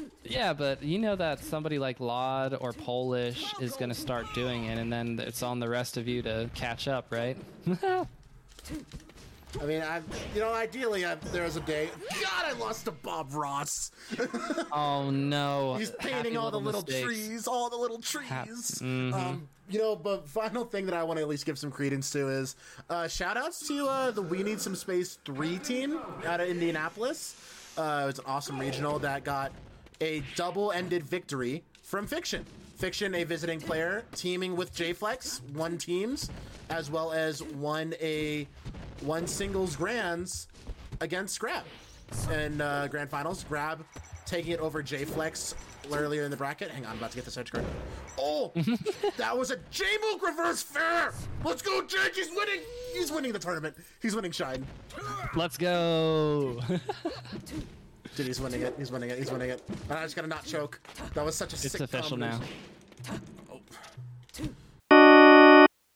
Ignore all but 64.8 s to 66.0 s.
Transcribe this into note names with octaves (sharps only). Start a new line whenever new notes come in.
D4 F#4 D#5